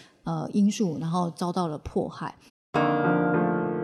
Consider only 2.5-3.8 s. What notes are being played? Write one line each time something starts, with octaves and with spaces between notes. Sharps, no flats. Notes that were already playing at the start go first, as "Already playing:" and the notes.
F2 D3 D#3 A#3
D3 F3
F3 A3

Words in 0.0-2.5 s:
呃因素，然后遭到了迫害。